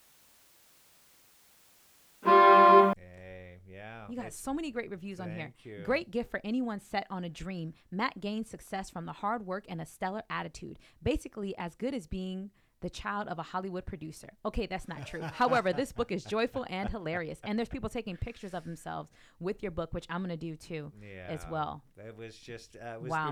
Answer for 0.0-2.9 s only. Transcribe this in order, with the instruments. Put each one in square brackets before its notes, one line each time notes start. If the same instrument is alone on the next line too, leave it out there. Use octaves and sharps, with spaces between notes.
[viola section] G3 [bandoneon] F4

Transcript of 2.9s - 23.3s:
Hey, yeah. You got so many great reviews on here. You. Great gift for anyone set on a dream. Matt gained success from the hard work and a stellar attitude. Basically, as good as being the child of a Hollywood producer. Okay, that's not true. However, this book is joyful and hilarious. And there's people taking pictures of themselves with your book, which I'm going to do too yeah, as well. It was just uh, it was Wow.